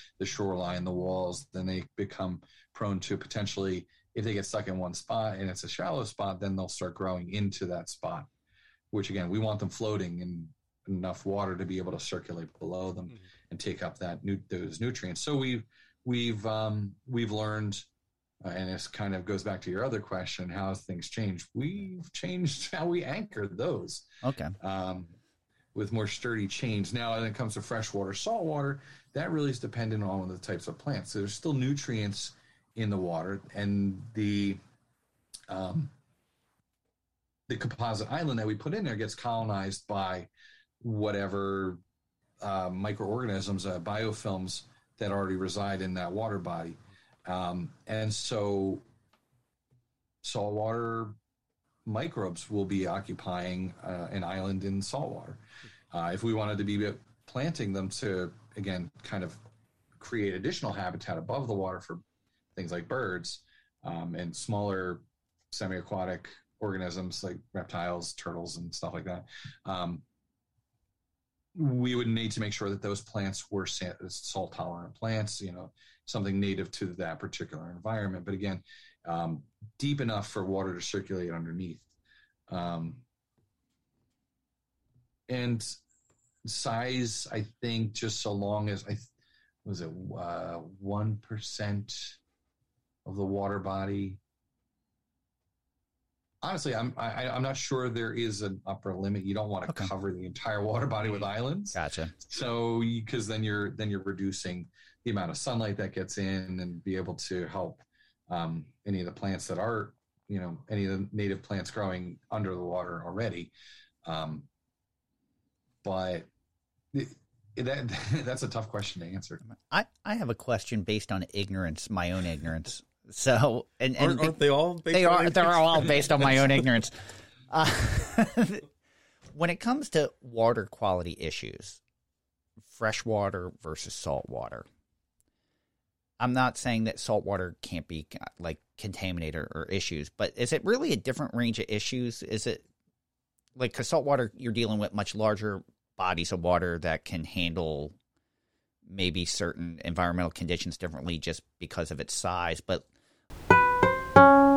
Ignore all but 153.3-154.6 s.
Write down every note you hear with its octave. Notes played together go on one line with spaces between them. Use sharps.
B4
C5
C#4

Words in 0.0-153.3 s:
the shoreline, the walls. Then they become prone to potentially, if they get stuck in one spot and it's a shallow spot, then they'll start growing into that spot. Which again, we want them floating in enough water to be able to circulate below them mm-hmm. and take up that those nutrients. So we've we've um, we've learned, uh, and this kind of goes back to your other question: how things changed? We've changed how we anchor those. Okay. Um, with more sturdy chains. Now, when it comes to freshwater, saltwater, that really is dependent on the types of plants. So there's still nutrients in the water, and the um, the composite island that we put in there gets colonized by whatever uh, microorganisms, uh, biofilms that already reside in that water body. Um, and so saltwater microbes will be occupying uh, an island in saltwater. Uh, if we wanted to be planting them to, again, kind of create additional habitat above the water for things like birds um, and smaller semi aquatic organisms like reptiles, turtles, and stuff like that. Um, we would need to make sure that those plants were salt tolerant plants, you know, something native to that particular environment. But again, um, deep enough for water to circulate underneath. Um, and size, I think, just so long as I was it uh, one of the water body. Honestly, I'm I, I'm not sure there is an upper limit. You don't want to Okay. cover the entire water body with islands. Gotcha. So, because then you're then you're reducing the amount of sunlight that gets in, and be able to help um, any of the plants that are, you know, any of the native plants growing under the water already. Um, but it, that that's a tough question to answer. I, I have a question based on ignorance, my own ignorance. So, and, and Aren't, aren't they all? Based they on are they're all based on my own ignorance. Uh, when it comes to water quality issues, freshwater versus saltwater, I'm not saying that saltwater can't be like contaminated or, issues, but is it really a different range of issues? Is it like because saltwater you're dealing with much larger bodies of water that can handle maybe certain environmental conditions differently just because of its size, but